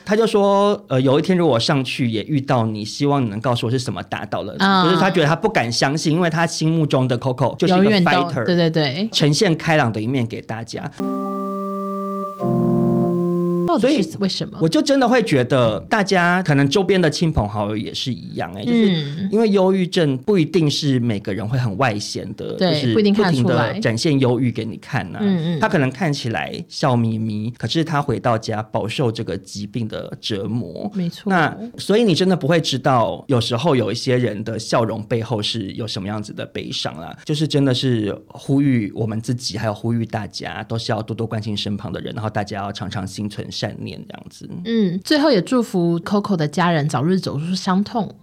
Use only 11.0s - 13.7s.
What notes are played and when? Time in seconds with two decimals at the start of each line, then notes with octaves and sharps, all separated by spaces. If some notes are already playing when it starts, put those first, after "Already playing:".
Already playing: G3 C4 G4
12.41 C3 F3 G3 A#3 F4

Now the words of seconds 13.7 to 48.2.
所以为什么？我就真的会觉得大家可能周边的亲朋好友也是一样哎、欸，就是因为忧郁症不一定是每个人会很外显的，就是不停的展现忧郁给你看呐、啊。嗯嗯，他可能看起来笑眯眯，可是他回到家饱受这个疾病的折磨。没错。那所以你真的不会知道，有时候有一些人的笑容背后是有什么样子的悲伤啦。就是真的是呼吁我们自己，还有呼吁大家，都是要多多关心身旁的人，然后大家要常常心存善念，这样子。嗯，最后也祝福 Coco 的家人早日走出伤痛。